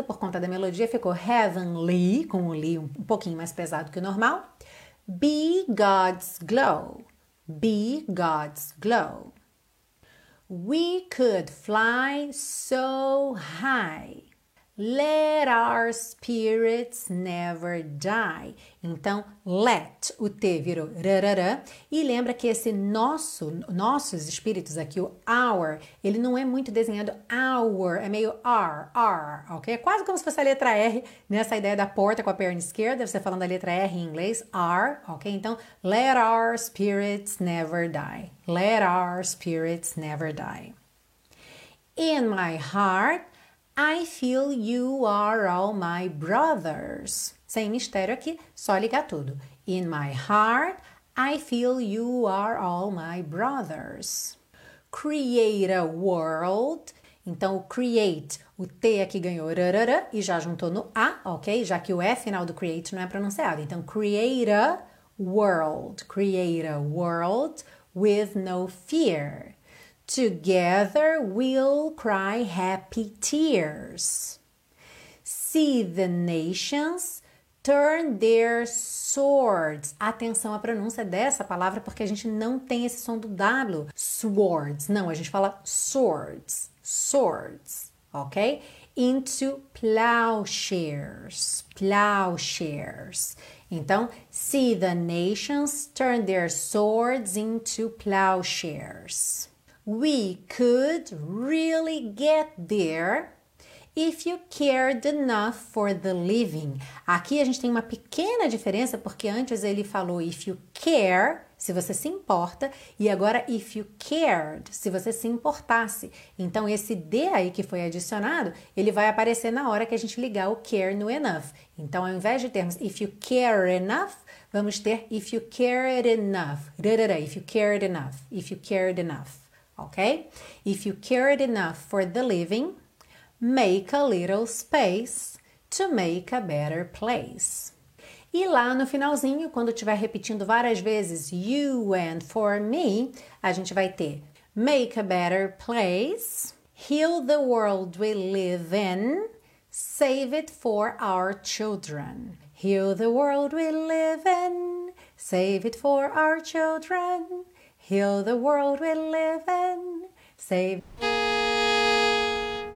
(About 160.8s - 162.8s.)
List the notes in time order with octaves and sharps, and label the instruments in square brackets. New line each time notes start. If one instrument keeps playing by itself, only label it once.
[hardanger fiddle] A#3 G#4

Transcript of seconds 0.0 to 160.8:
por conta da melodia, ficou heavenly, com o li um pouquinho mais pesado que o normal. Be God's glow. Be God's glow. We could fly so high. Let our spirits never die. Então, let, o T virou rarará. E lembra que esse nosso, nossos espíritos aqui, o our, ele não é muito desenhado our, é meio R, R, ok? É quase como se fosse a letra R, nessa ideia da porta com a perna esquerda, você falando a letra R em inglês, R, ok? Então, let our spirits never die. Let our spirits never die. In my heart, I feel you are all my brothers. Sem mistério aqui, só ligar tudo. In my heart, I feel you are all my brothers. Create a world. Então, o create, o T aqui ganhou rarara e já juntou no A, ok? Já que o E final do create não é pronunciado. Então, create a world. Create a world with no fear. Together we'll cry happy tears. See the nations turn their swords. Atenção à pronúncia dessa palavra porque a gente não tem esse som do W. Swords. Não, a gente fala swords. Swords. Ok? Into plowshares. Plowshares. Então, see the nations turn their swords into plowshares. We could really get there if you cared enough for the living. Aqui a gente tem uma pequena diferença porque antes ele falou if you care se você se importa, e agora if you cared, se você se importasse. Então esse D aí que foi adicionado, ele vai aparecer na hora que a gente ligar o care no enough. Então ao invés de termos if you care enough, vamos ter if you cared enough. If you cared enough. If you cared enough. Ok? If you cared enough for the living, make a little space to make a better place. E lá no finalzinho, quando estiver repetindo várias vezes you and for me, a gente vai ter make a better place, heal the world we live in, save it for our children. Heal the world we live in, save it for our children. Heal the world we live in, save